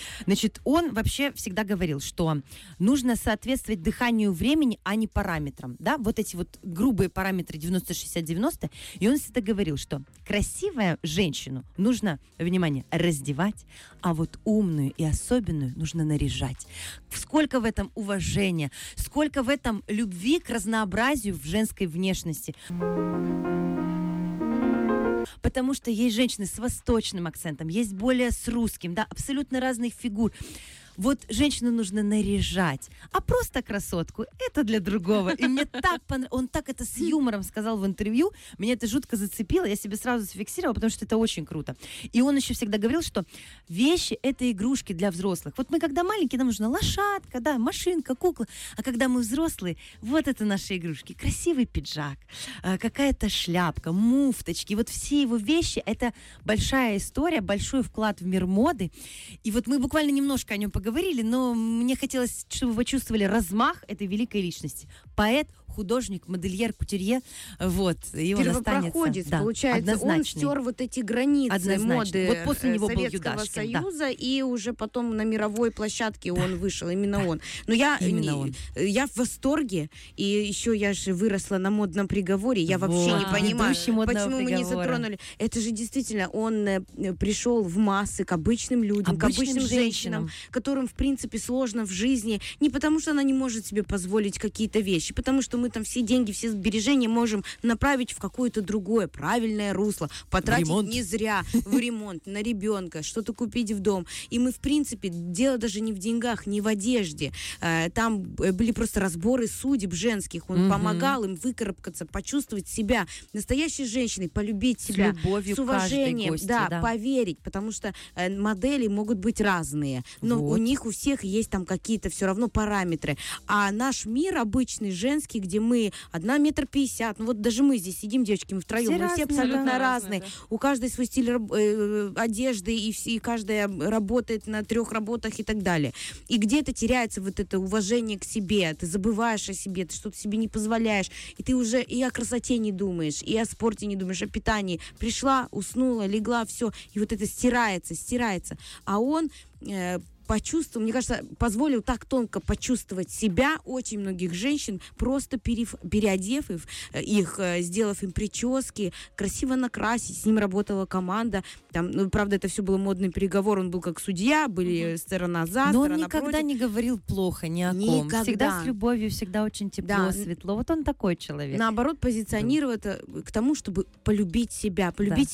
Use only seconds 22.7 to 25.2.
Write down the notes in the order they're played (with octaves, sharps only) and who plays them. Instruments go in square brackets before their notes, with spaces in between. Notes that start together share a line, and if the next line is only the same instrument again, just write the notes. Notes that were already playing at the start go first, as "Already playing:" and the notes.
Already playing: [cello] F3
[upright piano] G#4 C5
D#4 G#4
C4 F4
C4
D#4
[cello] F3 [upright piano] C4 F4
[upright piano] C4
[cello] F3 [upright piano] D#4
[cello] A#3 [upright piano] D#4
[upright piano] C4
C4 F4
C4 F4
G#4 C5
F4 A#4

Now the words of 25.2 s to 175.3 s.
Потому что есть женщины с восточным акцентом, есть более с русским, да, абсолютно разных фигур. food. Вот женщину нужно наряжать, а просто красотку это для другого. И мне так понравилось, он так это с юмором сказал в интервью, меня это жутко зацепило, я себе сразу зафиксировала, потому что это очень круто. И он еще всегда говорил, что вещи это игрушки для взрослых. Вот мы когда маленькие, нам нужна лошадка, да, машинка, кукла, а когда мы взрослые, вот это наши игрушки. Красивый пиджак, э, какая-то шляпка, муфточки, вот все его вещи, это большая история, большой вклад в мир моды. И вот мы буквально немножко о нем поговорили говорили, но мне хотелось, чтобы вы чувствовали размах этой великой личности. Поэт, художник, модельер, кутюрье, вот, и он останется. Да, получается, он стер вот эти границы Однозначно. моды вот после него Советского был Союза, да. и уже потом на мировой площадке да. он вышел, именно да. он. Но я, именно он. я в восторге, и еще я же выросла на модном приговоре, я вот. вообще не понимаю, почему приговора. мы не затронули. Это же действительно, он э, пришел в массы к обычным людям, обычным к обычным женщинам, женщинам, которым, в принципе, сложно в жизни, не потому что она не может себе позволить какие-то вещи, потому что мы там все деньги, все сбережения можем направить в какое-то другое правильное русло, потратить не зря в ремонт, на ребенка, что-то купить в дом. И мы, в принципе, дело даже не в деньгах, не в одежде. Э, там были просто разборы судеб женских. Он помогал им выкарабкаться, почувствовать себя настоящей женщиной, полюбить себя. С любовью с уважением, гости, да, да, поверить, потому что э, модели могут быть разные, но вот. у них у всех есть там какие-то все равно параметры. А наш мир обычный, женский, где мы одна метр пятьдесят, ну вот даже мы здесь сидим, девочки, мы втроем, все мы все абсолютно да, разные, да. у каждой свой стиль э, одежды, и, все, и каждая работает на трех работах и так далее. И где-то теряется вот это уважение к себе, ты забываешь о себе, ты что-то себе не позволяешь, и ты уже и о красоте не думаешь, и о спорте не думаешь, о питании. Пришла, уснула, легла, все, и вот это стирается, стирается. А он э, почувствовал, мне кажется, позволил так тонко почувствовать себя очень многих женщин, просто перев, переодев их, их, э, сделав им прически, красиво накрасить. С ним работала команда. Там, ну, правда, это все было модный переговор. Он был как судья, были угу. сторона за, Но он никогда против. не говорил плохо ни о ком. Никогда. Всегда с любовью, всегда очень тепло, да. светло. Вот он такой человек. Наоборот, позиционировал это к тому, чтобы полюбить себя, полюбить да.